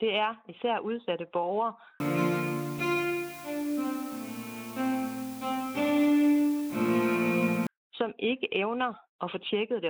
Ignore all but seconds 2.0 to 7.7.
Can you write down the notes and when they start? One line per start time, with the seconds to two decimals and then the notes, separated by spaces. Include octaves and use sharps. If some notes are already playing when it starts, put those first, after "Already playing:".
Already playing: D3 F3 A#3
2.14 F4
2.79 F4
3.45 D4
3.78 C4
4.10 A#2 A3
4.76 C4
5.42 C4
5.75 D4
6.73 A#2 F3 A3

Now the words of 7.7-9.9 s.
som ikke evner at få tjekket det.